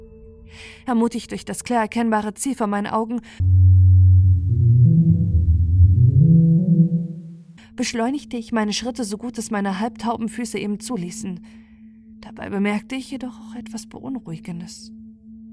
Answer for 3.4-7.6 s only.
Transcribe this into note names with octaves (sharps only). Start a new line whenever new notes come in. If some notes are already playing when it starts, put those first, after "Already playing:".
Already playing: F#2
F#2
F#2
A#2
A#2
B2
E3
E3
G2
G2
E2
E2
E2
F#2
G2
B2
C#3
E3
F#3
E3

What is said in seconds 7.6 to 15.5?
beschleunigte ich meine Schritte so gut es meine halbtauben Füße eben zuließen. Dabei bemerkte ich jedoch auch etwas Beunruhigendes.